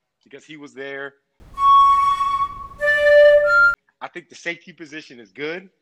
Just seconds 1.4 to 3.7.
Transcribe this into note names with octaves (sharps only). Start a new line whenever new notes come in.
C#6
D5
F6